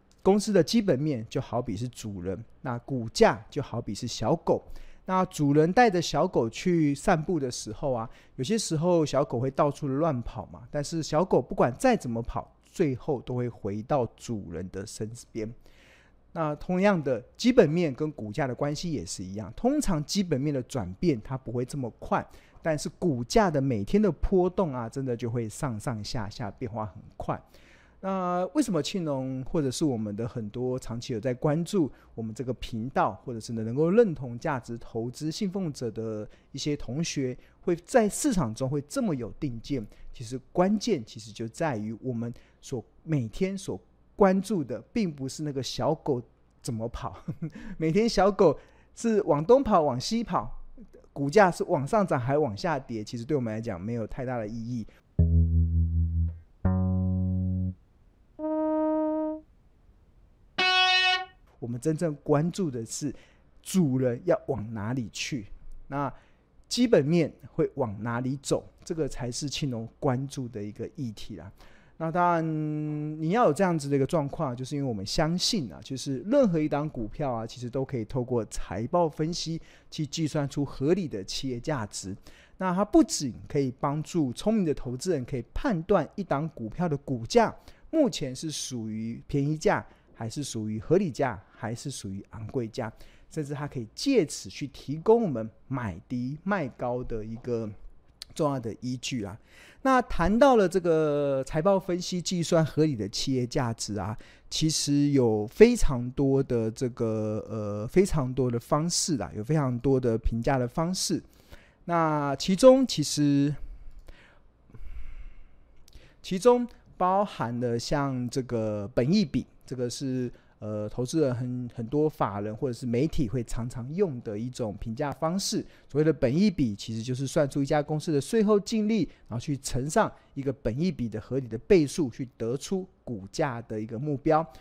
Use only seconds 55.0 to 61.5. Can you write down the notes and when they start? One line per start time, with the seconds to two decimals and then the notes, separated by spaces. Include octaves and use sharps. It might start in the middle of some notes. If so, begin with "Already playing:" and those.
55.19 E2
56.65 F#2
58.40 D#4
60.59 F#4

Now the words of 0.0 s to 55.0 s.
公司的基本面就好比是主人，那股价就好比是小狗。那主人带着小狗去散步的时候啊，有些时候小狗会到处乱跑嘛，但是小狗不管再怎么跑，最后都会回到主人的身边。那同样的基本面跟股价的关系也是一样，通常基本面的转变它不会这么快。但是股价的每天的波动啊，真的就会上上下下变化很快。那为什么庆农或者是我们的很多长期有在关注我们这个频道，或者是呢能够认同价值投资信奉者的一些同学，会在市场中会这么有定见？其实关键其实就在于我们所每天所关注的，并不是那个小狗怎么跑，每天小狗是往东跑往西跑。股价是往上涨还往下跌，其实对我们来讲没有太大的意义。